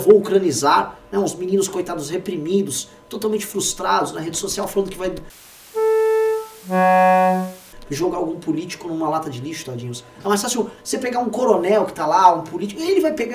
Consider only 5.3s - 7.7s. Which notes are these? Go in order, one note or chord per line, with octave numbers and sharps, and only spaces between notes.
A4
F#3